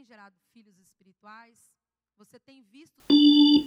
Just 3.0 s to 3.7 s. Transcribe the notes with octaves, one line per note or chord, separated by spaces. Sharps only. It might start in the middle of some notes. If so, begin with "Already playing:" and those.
D4